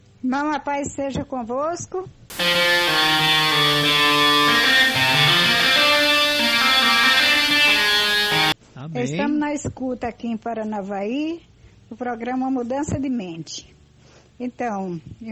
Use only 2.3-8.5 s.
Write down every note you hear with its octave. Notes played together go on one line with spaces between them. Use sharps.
F3
F3
D#3
D#3
D3
D3
A#3
C4
C3
D3
F3
A#3
C4
D4
A#3
C4
A#3
C4
D4
D4
D4
G#3
D#3